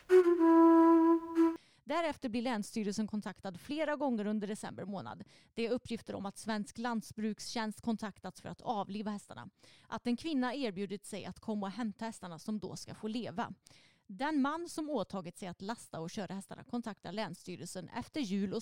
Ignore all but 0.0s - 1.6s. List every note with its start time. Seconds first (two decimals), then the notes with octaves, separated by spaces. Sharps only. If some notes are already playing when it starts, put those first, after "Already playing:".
0.10 F#4
0.24 F4
0.37 E4
1.36 E4